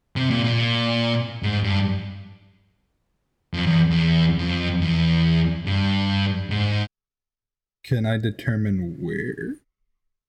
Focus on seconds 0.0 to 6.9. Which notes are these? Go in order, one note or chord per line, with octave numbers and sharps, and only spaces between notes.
C3
A#2
A#2
G#2
G2
F2
E2
E2
F2
E2
G2
G#2